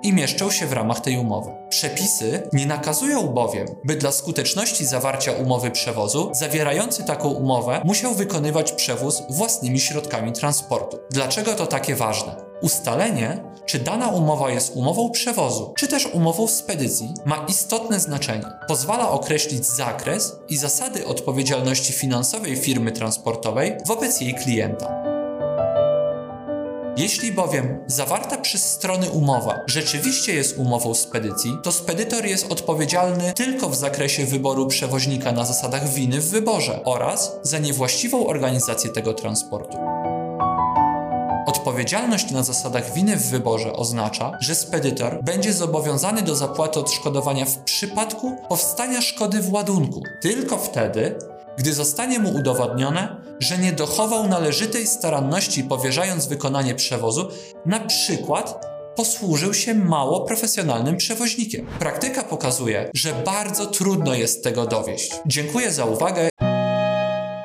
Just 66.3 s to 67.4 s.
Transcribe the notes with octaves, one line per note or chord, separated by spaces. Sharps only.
B2 F#3 D#5 G#5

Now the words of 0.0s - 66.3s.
i mieszczą się w ramach tej umowy. Przepisy nie nakazują bowiem, by dla skuteczności zawarcia umowy przewozu zawierający taką umowę musiał wykonywać przewóz własnymi środkami transportu. Dlaczego to takie ważne? Ustalenie, czy dana umowa jest umową przewozu, czy też umową spedycji, ma istotne znaczenie. Pozwala określić zakres i zasady odpowiedzialności finansowej firmy transportowej wobec jej klienta. Jeśli bowiem zawarta przez strony umowa rzeczywiście jest umową spedycji, to spedytor jest odpowiedzialny tylko w zakresie wyboru przewoźnika na zasadach winy w wyborze oraz za niewłaściwą organizację tego transportu. Odpowiedzialność na zasadach winy w wyborze oznacza, że spedytor będzie zobowiązany do zapłaty odszkodowania w przypadku powstania szkody w ładunku, tylko wtedy, gdy zostanie mu udowodnione, że nie dochował należytej staranności powierzając wykonanie przewozu, na przykład posłużył się mało profesjonalnym przewoźnikiem. Praktyka pokazuje, że bardzo trudno jest tego dowieść. Dziękuję za uwagę